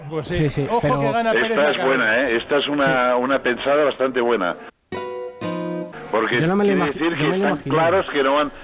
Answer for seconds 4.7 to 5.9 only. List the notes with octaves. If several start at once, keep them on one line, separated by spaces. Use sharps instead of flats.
F#4 B4 F5
F3 B3 D#4 F4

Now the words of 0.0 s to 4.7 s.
Pues sí. Sí, sí, Ojo pero- que gana Pérez Esta es buena, ¿eh? Esta es una, una pensada bastante buena.